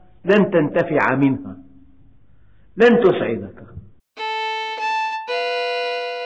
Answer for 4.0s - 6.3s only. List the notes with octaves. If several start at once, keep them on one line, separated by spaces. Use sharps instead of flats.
A4
A5
B4 F5